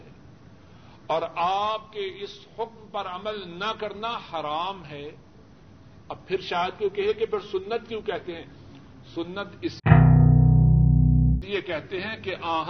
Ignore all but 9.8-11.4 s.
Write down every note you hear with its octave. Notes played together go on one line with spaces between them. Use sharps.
B1 B2 D#3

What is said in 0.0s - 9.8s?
ہے۔ اور آپ کے اس حکم پر عمل نہ کرنا حرام ہے۔ اب پھر شاید کیوں کہے کہ پھر سنت کیوں کہتے ہیں؟ سنت اس